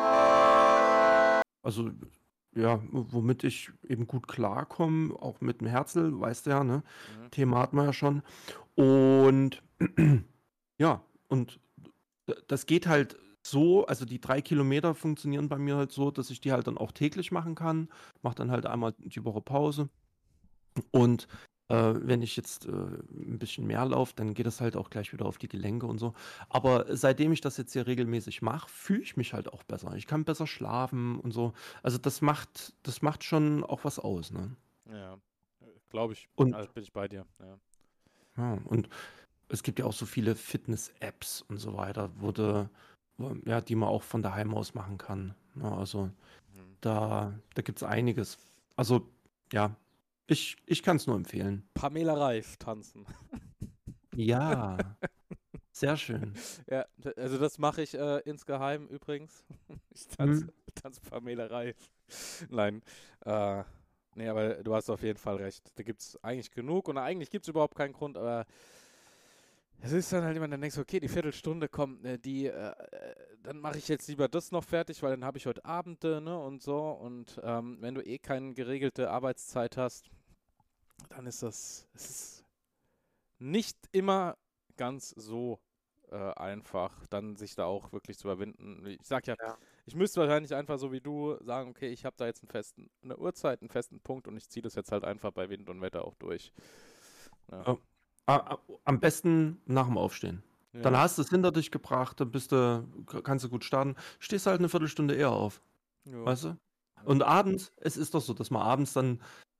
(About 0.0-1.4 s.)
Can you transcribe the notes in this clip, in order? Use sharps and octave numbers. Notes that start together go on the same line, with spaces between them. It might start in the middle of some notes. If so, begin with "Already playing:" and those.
Already playing: A3 C4 E4
D5
B4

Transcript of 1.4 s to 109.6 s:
also ja, womit ich eben gut klarkomme, auch mit dem Herzl, weißt du ja, ne? Mhm. Thema hatten wir ja schon. Und ja, und das geht halt so, also die drei Kilometer funktionieren bei mir halt so, dass ich die halt dann auch täglich machen kann. Mach dann halt einmal die Woche Pause. Und äh, wenn ich jetzt äh, ein bisschen mehr laufe, dann geht das halt auch gleich wieder auf die Gelenke und so. Aber seitdem ich das jetzt hier regelmäßig mache, fühle ich mich halt auch besser. Ich kann besser schlafen und so. Also das macht, das macht schon auch was aus, ne? Ja, glaube ich. Und also bin ich bei dir. Ja. ja, und es gibt ja auch so viele Fitness-Apps und so weiter, wo du, ja, die man auch von daheim aus machen kann. Ja, ne? also mhm. da, da gibt es einiges. Also, ja, ich, ich kann es nur empfehlen. Pamela Reif tanzen. Ja, sehr schön. Ja, also das mache ich äh, insgeheim übrigens. Ich tanze, hm. tanze Pamela Reif. Nein, äh, nee, aber du hast auf jeden Fall recht. Da gibt es eigentlich genug und eigentlich gibt es überhaupt keinen Grund, aber es ist dann halt immer, dann denkst du, okay, die Viertelstunde kommt, ne, die, äh, äh, dann mache ich jetzt lieber das noch fertig, weil dann habe ich heute Abende, ne, und so. Und ähm, wenn du eh keine geregelte Arbeitszeit hast, dann ist das, es ist nicht immer ganz so äh, einfach, dann sich da auch wirklich zu überwinden. Ich sag ja, ja, ich müsste wahrscheinlich einfach so wie du sagen, okay, ich habe da jetzt einen festen, eine Uhrzeit, einen festen Punkt und ich ziehe das jetzt halt einfach bei Wind und Wetter auch durch. Ja. Oh. Am besten nach dem Aufstehen. Ja. Dann hast du es hinter dich gebracht, dann bist du, kannst du gut starten. Stehst halt eine Viertelstunde eher auf. Weißt du? Und abends, es ist doch so, dass man abends dann,